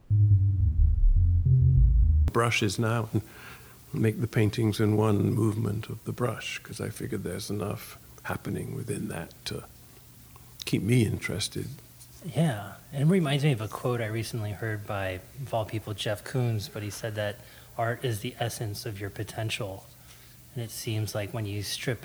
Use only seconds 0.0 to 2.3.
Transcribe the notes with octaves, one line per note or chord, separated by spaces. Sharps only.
G#2
G2
D2
E1
D1
F2
C3
E2
A1
D#2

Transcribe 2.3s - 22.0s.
brushes now and make the paintings in one movement of the brush, because I figured there's enough happening within that to keep me interested yeah, and it reminds me of a quote I recently heard by, of all people, Jeff Koons, but he said that art is the essence of your potential. And it seems like when you strip